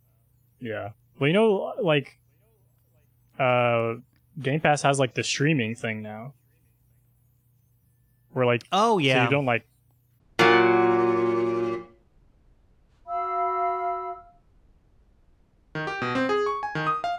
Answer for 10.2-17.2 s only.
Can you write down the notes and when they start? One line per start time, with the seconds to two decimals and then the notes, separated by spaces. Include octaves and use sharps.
10.39 A#2 F#3
13.07 F#4 F5 B5 E6
15.75 D#3
15.87 G4
16.02 B2
16.15 C4
16.29 G#4
16.46 C#6
16.63 G#5
16.75 D#3
16.87 D#6
17.04 F5